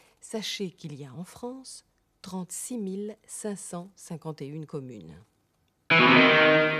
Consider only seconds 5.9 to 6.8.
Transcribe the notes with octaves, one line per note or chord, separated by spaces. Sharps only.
E3
B2
C3
D#3